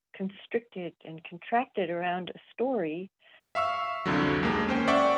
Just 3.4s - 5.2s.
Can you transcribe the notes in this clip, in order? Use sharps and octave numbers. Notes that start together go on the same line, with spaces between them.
E5 F5 C#6 E6
C2 F2 D3 F#3
D#2 G#3 A#3
C#4 C5 G5
D5 E5 F#5 G5 C#6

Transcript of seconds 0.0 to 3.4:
constricted and contracted around a story